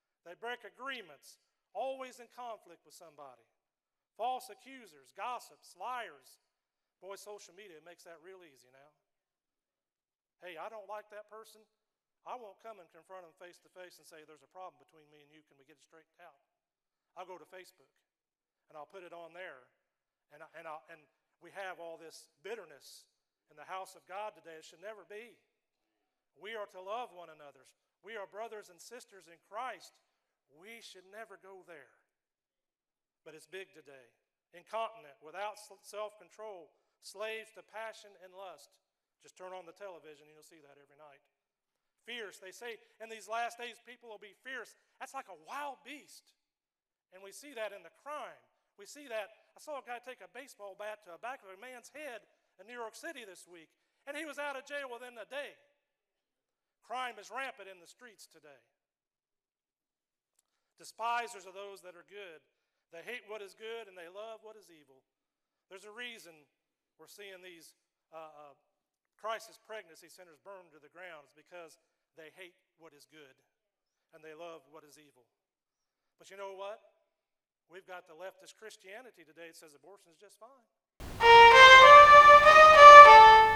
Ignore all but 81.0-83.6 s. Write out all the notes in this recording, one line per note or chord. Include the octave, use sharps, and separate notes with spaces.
A#4
C5
D5
D#5
D5
A4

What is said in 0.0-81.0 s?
They break agreements, always in conflict with somebody. False accusers, gossips, liars. Boy, social media makes that real easy now. Hey, I don't like that person. I won't come and confront them face to face and say, There's a problem between me and you. Can we get it straightened out? I'll go to Facebook and I'll put it on there. And, I, and, i and we have all this bitterness in the house of God today. It should never be. We are to love one another. We are brothers and sisters in Christ. We should never go there. But it's big today. Incontinent, without self control, slaves to passion and lust. Just turn on the television and you'll see that every night. Fierce. They say in these last days people will be fierce. That's like a wild beast. And we see that in the crime. We see that. I saw a guy take a baseball bat to the back of a man's head in New York City this week, and he was out of jail within a day. Crime is rampant in the streets today. Despisers are those that are good. They hate what is good and they love what is evil. There's a reason we're seeing these uh, uh, crisis pregnancy centers burned to the ground. It's because they hate what is good and they love what is evil. But you know what? We've got the leftist Christianity today that says abortion is just fine.